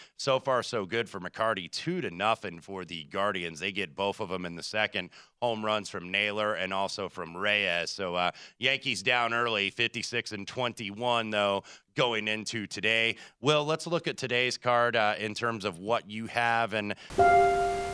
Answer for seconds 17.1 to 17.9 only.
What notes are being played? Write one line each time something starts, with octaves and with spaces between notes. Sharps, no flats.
G4 F5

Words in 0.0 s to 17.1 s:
So far, so good for McCarty. Two to nothing for the Guardians. They get both of them in the second home runs from Naylor and also from Reyes. So uh, Yankees down early, 56 and 21 though going into today. Will, let's look at today's card uh, in terms of what you have, and